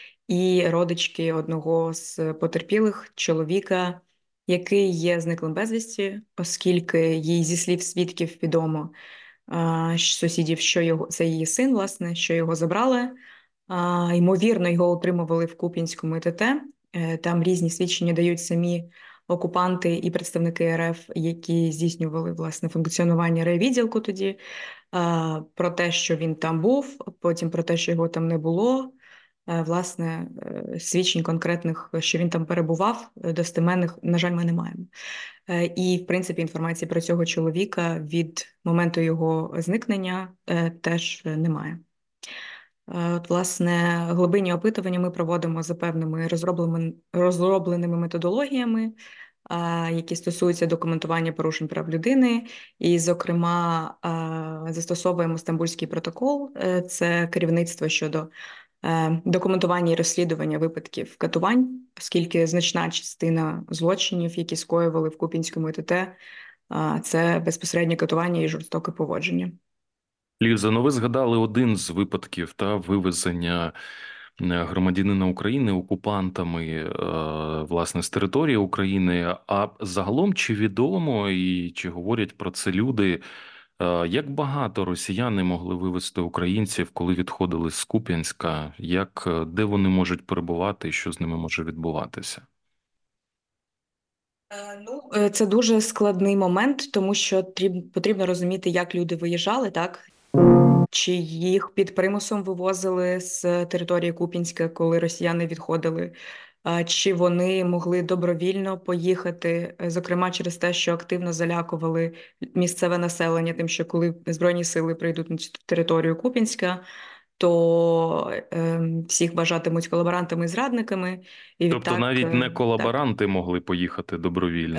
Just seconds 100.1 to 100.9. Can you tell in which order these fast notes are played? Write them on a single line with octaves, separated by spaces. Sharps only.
C#3 F3 A#3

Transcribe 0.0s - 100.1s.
і родички одного з потерпілих чоловіка, який є зниклим безвісті, оскільки їй зі слів свідків відомо сусідів, що його це її син, власне, що його забрали. Ймовірно, його утримували в Куп'янському ІТТ. Е, там різні свідчення дають самі окупанти і представники РФ, які здійснювали власне функціонування райвідділку тоді, про те, що він там був, потім про те, що його там не було. Е, власне, е, свідчень конкретних, що він там перебував, достеменних, на жаль, ми не маємо. І, в принципі, інформації про цього чоловіка від моменту його зникнення теж немає. От, Власне, глибинні опитування ми проводимо за певними розробленими розробленими методологіями, які стосуються документування порушень прав людини, і, зокрема, застосовуємо Стамбульський протокол, це керівництво щодо Е, документування і розслідування випадків катувань, оскільки значна частина злочинів, які скоювали в Купінському ІТТ, е, це безпосереднє катування і жорстоке поводження. Ліза, ну ви згадали один з випадків та вивезення е, громадянина України окупантами власне з території України. А загалом чи відомо і чи говорять про це люди? Е, як багато росіяни могли вивезти українців, коли відходили з Куп'янська? Як е, де вони можуть перебувати і що з ними може відбуватися? Е, ну, це дуже складний момент, тому що потрібно розуміти, як люди виїжджали, так?